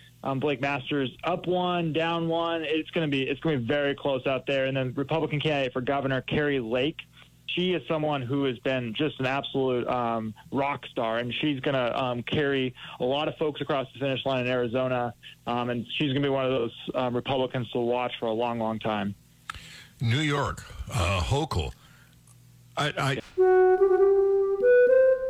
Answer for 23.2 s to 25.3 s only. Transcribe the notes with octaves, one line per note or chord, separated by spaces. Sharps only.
F#4
G4
F#4
G4
B4
C5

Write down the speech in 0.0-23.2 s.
um, Blake Masters up one, down one. It's going to be it's going to be very close out there. And then Republican candidate for governor Kari Lake. She is someone who has been just an absolute um, rock star, and she's going to um, carry a lot of folks across the finish line in Arizona. Um, and she's going to be one of those um, Republicans to watch for a long, long time. New York, uh, Hochul. I, I yeah.